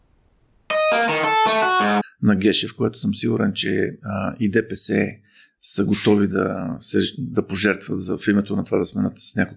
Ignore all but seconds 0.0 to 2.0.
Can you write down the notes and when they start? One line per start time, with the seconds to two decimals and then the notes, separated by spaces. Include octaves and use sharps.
0.71 D#5
0.92 A#3
1.09 D#3
1.24 A4
1.47 A3
1.62 F#4
1.80 G#2